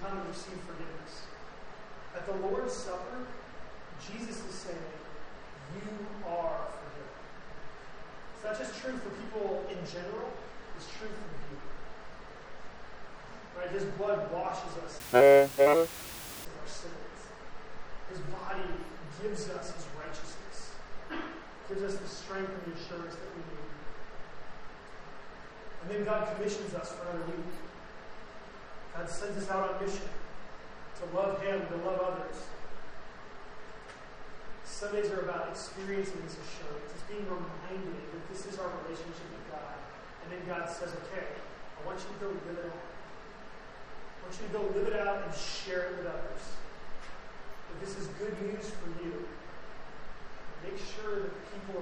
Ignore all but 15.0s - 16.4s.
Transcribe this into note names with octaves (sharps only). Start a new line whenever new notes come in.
B2
C#3
C#3
D3
E3